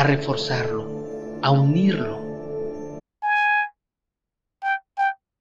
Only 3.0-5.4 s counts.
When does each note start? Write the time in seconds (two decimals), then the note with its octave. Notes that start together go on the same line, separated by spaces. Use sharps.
3.23 G#5
4.63 G5
4.98 G5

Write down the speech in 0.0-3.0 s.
reforzarlo, a unirlo